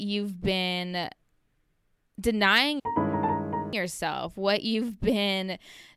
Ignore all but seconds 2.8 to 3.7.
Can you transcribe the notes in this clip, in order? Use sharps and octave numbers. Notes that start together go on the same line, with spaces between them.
A#5
G2 D#3 G#3 C#4 E4 B5
A#5
A5
A#5
A#5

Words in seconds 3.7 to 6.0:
yourself, what you've been